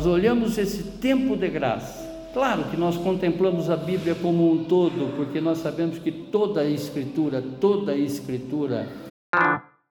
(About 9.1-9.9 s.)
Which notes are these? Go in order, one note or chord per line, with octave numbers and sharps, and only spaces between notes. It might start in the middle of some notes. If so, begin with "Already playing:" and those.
D3 E3 F3 D4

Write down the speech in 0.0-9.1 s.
olhamos esse tempo de graça. Claro que nós contemplamos a Bíblia como um todo, porque nós sabemos que toda a Escritura, toda a Escritura,